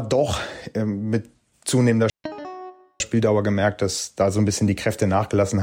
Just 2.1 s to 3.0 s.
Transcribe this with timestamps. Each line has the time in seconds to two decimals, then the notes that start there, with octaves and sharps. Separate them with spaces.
2.25 D#4
2.32 G#4
2.38 D4
2.45 F#4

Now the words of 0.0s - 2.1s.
doch ähm, mit zunehmender